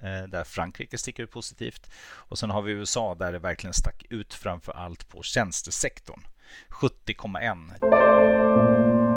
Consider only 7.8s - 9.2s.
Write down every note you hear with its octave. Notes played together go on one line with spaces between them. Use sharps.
A3 C5
D5
C5
A3
A#2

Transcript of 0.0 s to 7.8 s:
där Frankrike sticker ut positivt. Och sen har vi USA där det verkligen stack ut framför allt på tjänstesektorn. 70,1